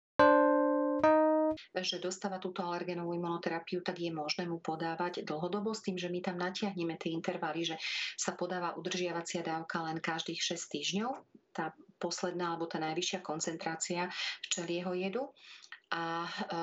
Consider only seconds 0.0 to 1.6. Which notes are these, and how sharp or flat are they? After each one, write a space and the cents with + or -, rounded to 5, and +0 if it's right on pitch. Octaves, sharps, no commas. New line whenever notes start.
D4 +0 C5 +0
D#4 +0 D#5 +0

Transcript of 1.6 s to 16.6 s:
že dostáva túto alergenovú imunoterapiu, tak je možné mu podávať dlhodobo s tým, že my tam natiahneme tie intervaly, že sa podáva udržiavacia dávka len každých 6 týždňov, tá posledná alebo tá najvyššia koncentrácia včelieho jedu. A e,